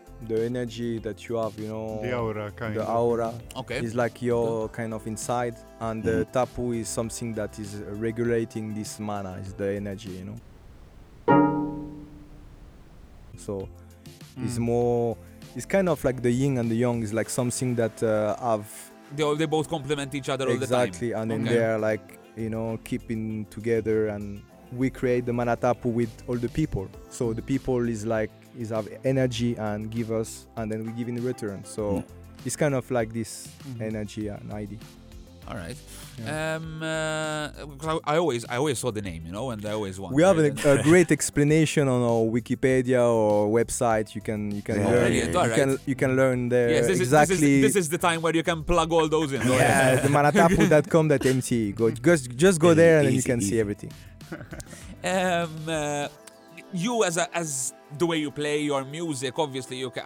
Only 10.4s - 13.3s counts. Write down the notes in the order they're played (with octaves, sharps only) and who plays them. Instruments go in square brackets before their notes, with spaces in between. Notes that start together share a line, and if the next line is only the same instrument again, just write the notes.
[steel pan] D3 F#3 C#4 G#4 A#4